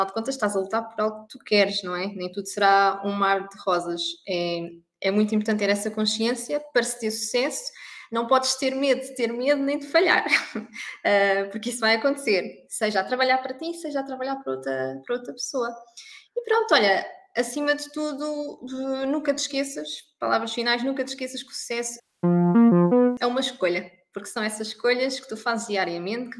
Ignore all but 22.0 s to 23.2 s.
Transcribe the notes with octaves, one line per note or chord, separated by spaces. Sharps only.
F3
A#3
F3
B3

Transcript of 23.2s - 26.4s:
é uma escolha, porque são essas escolhas que tu fazes diariamente que